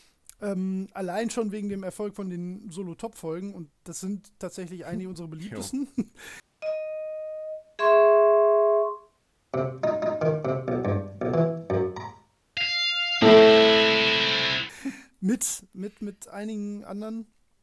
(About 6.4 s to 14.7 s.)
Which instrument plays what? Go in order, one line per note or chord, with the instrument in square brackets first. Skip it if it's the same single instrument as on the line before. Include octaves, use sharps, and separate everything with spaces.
[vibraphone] D#5
G#4 E5 C6 C#6
[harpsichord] C3
D#4
D#4
D#3
C3
B1
G2
B1
E3
F#2
A#5
[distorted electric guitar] F5
[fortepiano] A2 [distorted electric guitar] C4 E4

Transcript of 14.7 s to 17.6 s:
mit, mit, mit einigen anderen,